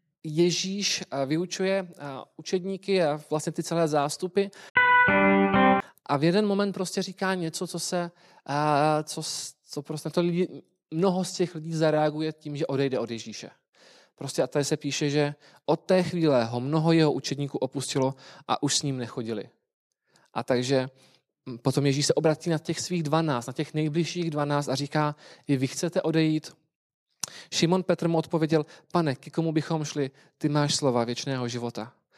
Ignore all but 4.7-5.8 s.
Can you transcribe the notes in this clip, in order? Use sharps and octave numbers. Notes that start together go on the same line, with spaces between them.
B4
G3 D4
G3 C4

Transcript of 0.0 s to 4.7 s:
Ježíš eh, vyučuje eh, učedníky a vlastně ty celé zástupy